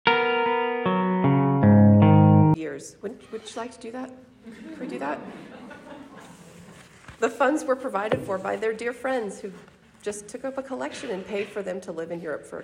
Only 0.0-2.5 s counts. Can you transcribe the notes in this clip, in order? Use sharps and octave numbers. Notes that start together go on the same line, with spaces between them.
B3 A#4
B3
F#3
C#3
G#2
D#3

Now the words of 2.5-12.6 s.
years. Would, would you like to do that? Can we do that? The funds were provided for by their dear friends who just took up a collection and paid for them to live in Europe for a